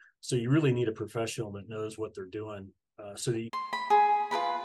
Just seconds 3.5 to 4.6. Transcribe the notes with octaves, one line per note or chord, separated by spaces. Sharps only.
C6
B5
G#4
F4 A#4 B4 B5